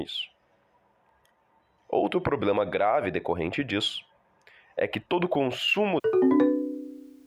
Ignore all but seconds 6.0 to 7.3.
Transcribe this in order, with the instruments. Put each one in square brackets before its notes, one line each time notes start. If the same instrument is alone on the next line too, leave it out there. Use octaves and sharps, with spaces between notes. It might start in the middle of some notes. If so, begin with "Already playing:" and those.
[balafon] A4
F#4
C4
D4
B4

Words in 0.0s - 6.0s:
isso. Outro problema grave decorrente disso é que todo o consumo